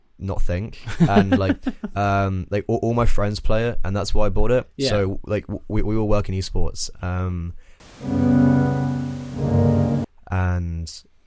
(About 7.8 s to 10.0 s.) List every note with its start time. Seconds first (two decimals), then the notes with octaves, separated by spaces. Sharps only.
8.01 C2 F#2 C#3 G3 B3
9.31 F#1 C2 G2 D3 G#3 A#3